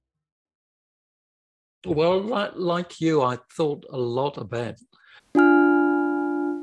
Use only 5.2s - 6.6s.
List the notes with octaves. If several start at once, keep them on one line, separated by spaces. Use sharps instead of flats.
D4 F4 G#5 F6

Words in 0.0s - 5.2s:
Well, like, like you, I thought a lot about